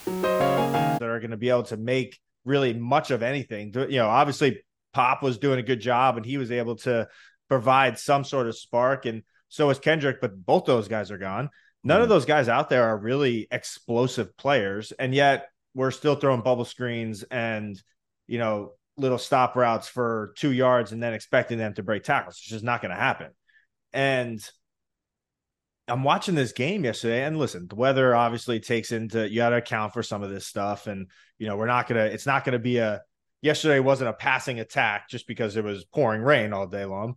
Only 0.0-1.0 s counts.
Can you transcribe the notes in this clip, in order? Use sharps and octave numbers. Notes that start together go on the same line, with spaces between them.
F#3
F#3 C5 D#5
C#3 C#5 F5
A#3 F5 G#5
D#3 F5 G#5